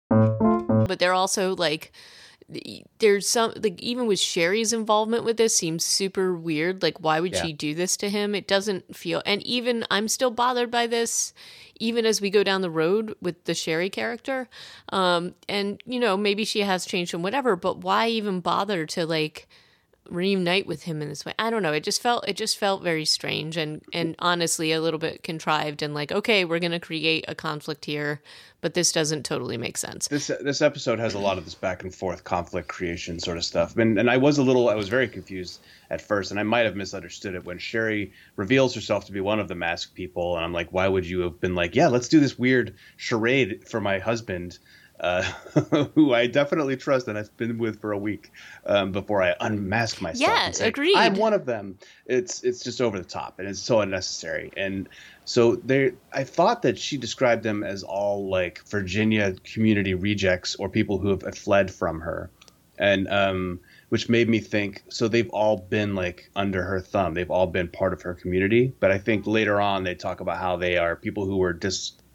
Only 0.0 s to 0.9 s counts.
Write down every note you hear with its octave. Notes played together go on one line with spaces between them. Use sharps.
A2
A3 F4
A2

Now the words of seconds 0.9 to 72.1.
But they're also like, there's some like even with Sherry's involvement with this seems super weird. Like, why would Yeah. she do this to him? It doesn't feel. And even I'm still bothered by this, even as we go down the road with the Sherry character. Um, and you know maybe she has changed and whatever, but why even bother to like reunite with him in this way. I don't know. It just felt it just felt very strange and and honestly a little bit contrived and like okay, we're going to create a conflict here, but this doesn't totally make sense. This this episode has a lot of this back and forth conflict creation sort of stuff, and and I was a little I was very confused at first, and I might have misunderstood it when Sherry reveals herself to be one of the masked people, and I'm like, why would you have been like, yeah, let's do this weird charade for my husband, uh, who I definitely trust and I've been with for a week um, before I unmask myself. Yeah, say, agreed. I'm one of them. It's it's just over the top and it's so unnecessary. And so they, I thought that she described them as all like Virginia community rejects or people who have fled from her, and um, which made me think. So they've all been like under her thumb. They've all been part of her community. But I think later on they talk about how they are people who were dis